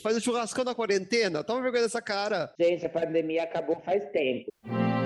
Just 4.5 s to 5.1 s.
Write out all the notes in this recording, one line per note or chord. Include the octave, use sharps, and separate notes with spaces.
A#2 F3 A3 C4 G4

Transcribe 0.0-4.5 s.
Faz um churrascão na quarentena? Toma vergonha dessa cara. Gente, a pandemia acabou faz tempo.